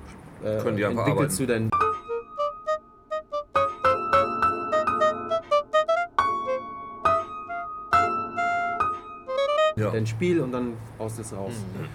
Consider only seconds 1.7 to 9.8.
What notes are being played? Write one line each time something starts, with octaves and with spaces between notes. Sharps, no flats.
D6
A4 D#6
A#4
D5
D#5
D#5
D5
C#5 D#6
C5 E6
C#5 E6
E6
D#5
D#6
D#5
E5
D5
D#5
E5
F5
C#6
C5
E5 D#6
F5
F5 E6
F5
D#6
C5
C#5
D5
D#5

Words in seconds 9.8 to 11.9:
Ja. dein Spiel und dann baust du es raus.